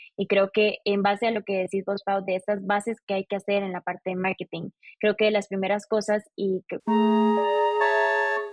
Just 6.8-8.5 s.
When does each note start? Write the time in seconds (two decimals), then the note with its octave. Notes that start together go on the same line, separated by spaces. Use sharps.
6.87 A3 G#4 A#5
7.37 D5
7.80 C#5 E5 A5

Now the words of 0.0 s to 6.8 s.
Y creo que en base a lo que decís vos, Pau, de estas bases que hay que hacer en la parte de marketing, creo que las primeras cosas, y creo